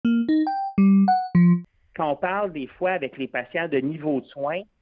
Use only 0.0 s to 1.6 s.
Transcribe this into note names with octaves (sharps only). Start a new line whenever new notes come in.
A#3
D#4
G5
G3
F#5
F3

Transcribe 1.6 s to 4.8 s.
quand on parle des fois avec les patients de niveau de soins,